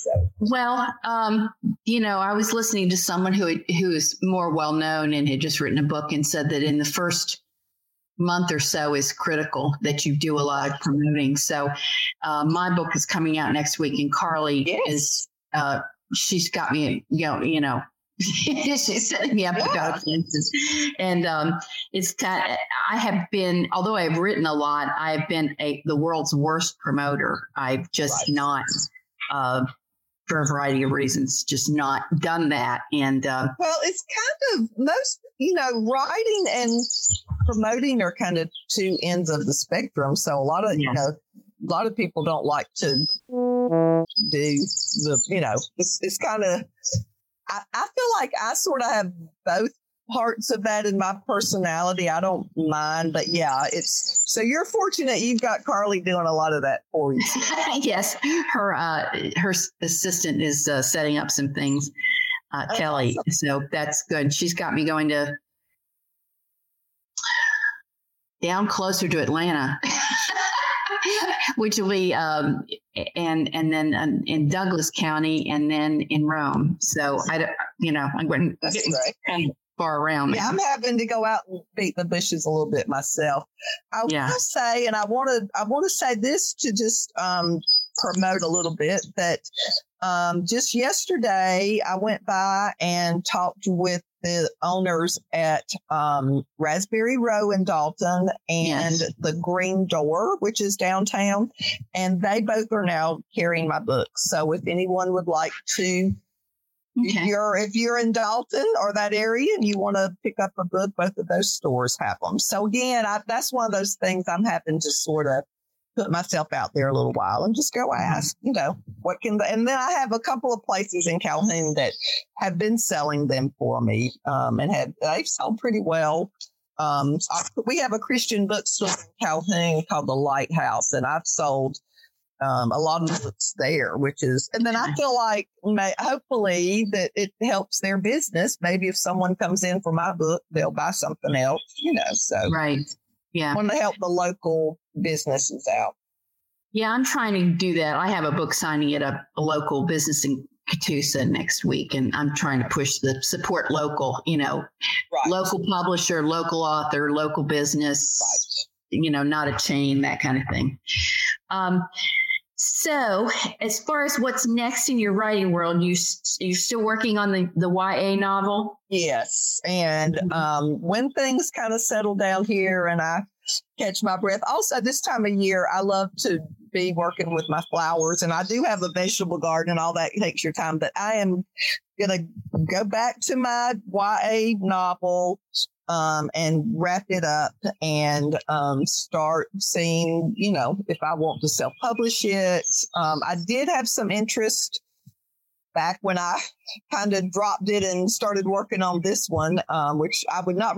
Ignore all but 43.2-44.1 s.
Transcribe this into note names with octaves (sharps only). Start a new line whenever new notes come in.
B3
E3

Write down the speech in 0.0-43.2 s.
So. Well, um, you know, I was listening to someone who who is more well known and had just written a book and said that in the first month or so is critical that you do a lot of promoting. So, uh, my book is coming out next week, and Carly yes. is. Uh, she's got me, you know, you know, she's setting me up go to And um, it's kind of, I have been, although I've written a lot, I've been a, the world's worst promoter. I've just right. not, uh, for a variety of reasons, just not done that. And uh, well, it's kind of most, you know, writing and promoting are kind of two ends of the spectrum. So a lot of, you know, a lot of people don't like to